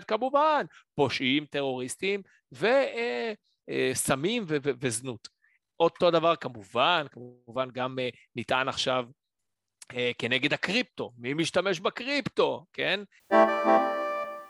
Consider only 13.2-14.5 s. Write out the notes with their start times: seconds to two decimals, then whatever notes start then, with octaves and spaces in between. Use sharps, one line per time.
13.31 A3 E4 G4 D5
13.47 D5
13.64 A3 C4 E4 G4